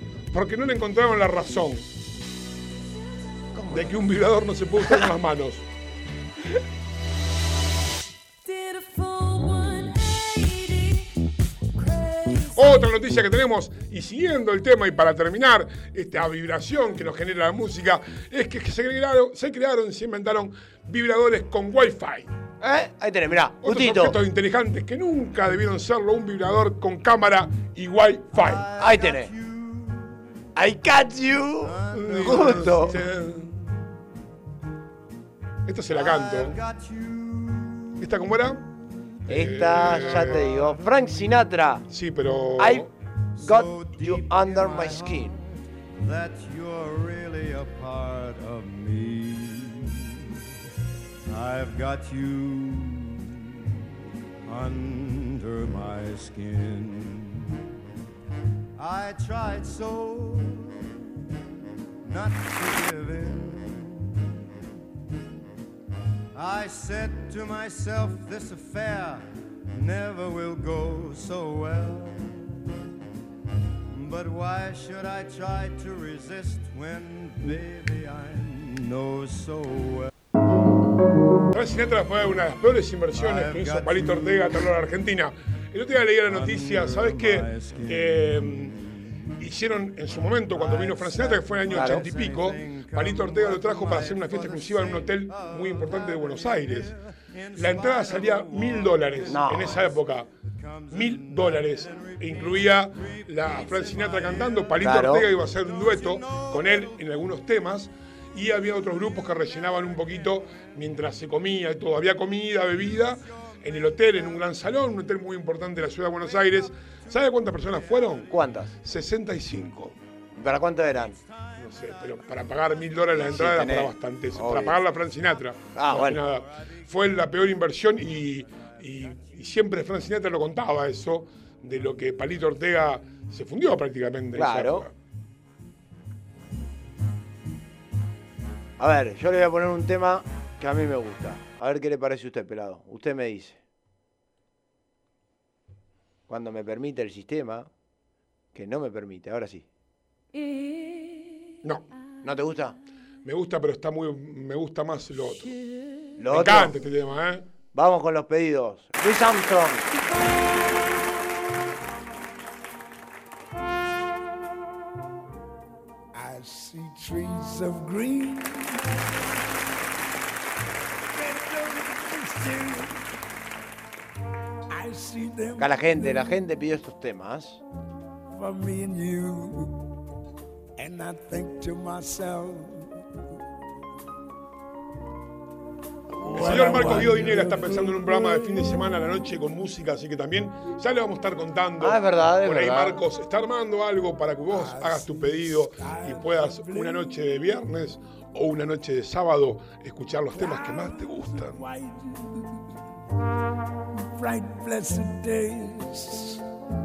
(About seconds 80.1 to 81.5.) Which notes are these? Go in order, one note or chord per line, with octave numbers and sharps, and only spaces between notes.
G#2 E5
F#3
G#2
G#2
F#3 C#5
D#3
F#3